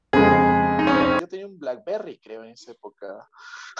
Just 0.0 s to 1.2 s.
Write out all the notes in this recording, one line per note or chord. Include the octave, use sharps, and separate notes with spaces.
F2 C#3 G#3 G#4
D#4
C#4
C4
C#4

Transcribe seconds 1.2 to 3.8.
Yo tenía un Blackberry, creo, en esa época.